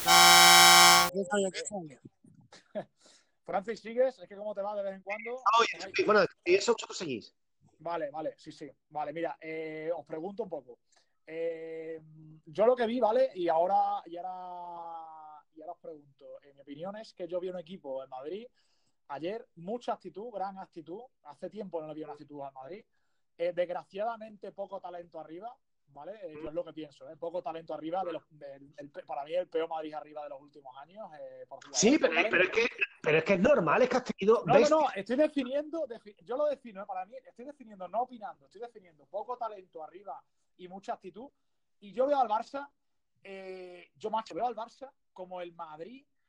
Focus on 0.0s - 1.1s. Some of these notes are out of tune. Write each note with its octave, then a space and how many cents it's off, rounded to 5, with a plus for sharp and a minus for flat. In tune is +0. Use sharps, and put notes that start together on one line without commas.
F3 +0 G5 -40 C#6 +0